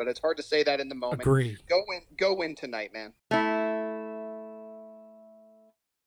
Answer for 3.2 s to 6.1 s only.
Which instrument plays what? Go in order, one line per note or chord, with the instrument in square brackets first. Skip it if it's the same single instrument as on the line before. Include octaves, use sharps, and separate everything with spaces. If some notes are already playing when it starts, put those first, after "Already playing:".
[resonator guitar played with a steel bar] A3 E4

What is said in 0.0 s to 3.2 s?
But it's hard to say that in the moment. Agree. Go win, go win tonight, man.